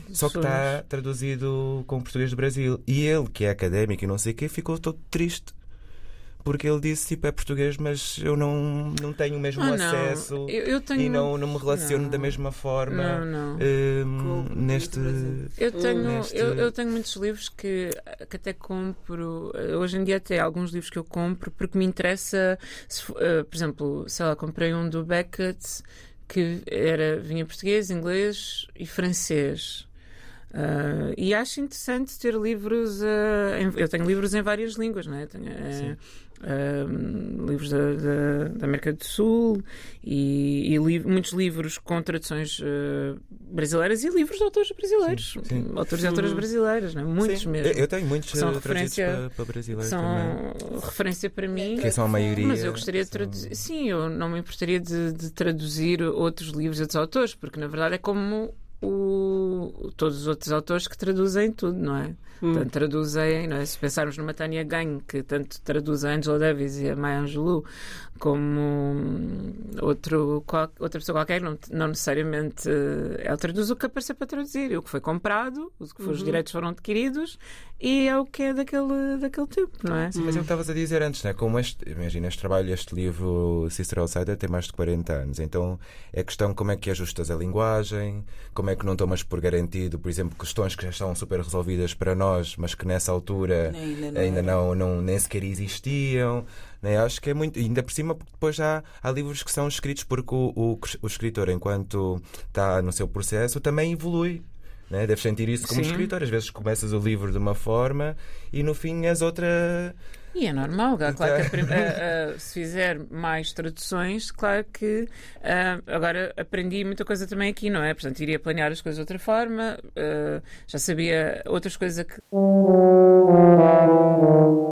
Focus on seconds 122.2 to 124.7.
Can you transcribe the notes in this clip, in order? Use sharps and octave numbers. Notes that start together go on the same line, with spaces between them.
G3
F#3
F3
E3
E3
D#3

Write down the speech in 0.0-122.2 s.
Só que está traduzido com português do Brasil. E ele, que é académico e não sei o quê, ficou todo triste. Porque ele disse, tipo, é português, mas eu não, não tenho o mesmo Ah, acesso Eu, eu tenho... e não, não me relaciono Não. da mesma forma Não, não. hum, Com o neste. Eu tenho, Neste- eu, eu tenho muitos livros que, que até compro. eh, Hoje em dia, até alguns livros que eu compro porque me interessa. se eh, por exemplo, sei lá, comprei um do Beckett que era, vinha português, inglês e francês. Ah, e acho interessante ter livros. ah, em- eu tenho livros em várias línguas, não é? Tenho, eh, ah, livros da, da, da América do Sul e, e li- muitos livros com traduções ah, brasileiras e livros de autores brasileiros. Sim, sim. Autores e autoras brasileiras, não é? Muitos Sim, mesmo. Eu, tenho muitos Que são referência- para, para brasileiro são também. referência para mim. Que são a maioria. Mas eu gostaria de traduzir. Sim, eu não me importaria de, de traduzir outros livros de outros autores, porque na verdade é como o, todos os outros autores que traduzem tudo, não é? Portanto, traduzem, não é? se pensarmos numa Tânia Ganho, que tanto traduz a Angela Davis e a Maya Angelou, como hum, outro, qual- outra pessoa qualquer, não, não necessariamente. eh, Ela traduz o que apareceu para traduzir, o que foi comprado, os, que os direitos foram adquiridos e é o que é daquele, daquele tempo, não é? Sim, mas é o que estavas a dizer antes, né? como este, imagina, este trabalho, este livro Sister Outsider tem mais de 40 anos, então é questão como é que ajustas a linguagem, como é que não tomas por garantido, por exemplo, questões que já estão super resolvidas para nós, mas que nessa altura Ainda não ainda não, não nem sequer existiam. Né? Acho que é muito. Ainda por cima, porque depois já há livros que são escritos porque o, o, o escritor, enquanto está no seu processo, também evolui. Né? Deves sentir isso como Sim. escritor. Às vezes começas o livro de uma forma e no fim és outra. E é normal, claro que a Então- prim- a- a- se fizer mais traduções, claro que ah, agora aprendi muita coisa também aqui, não é? Portanto, iria planear as coisas de outra forma, ah, já sabia outras coisas a que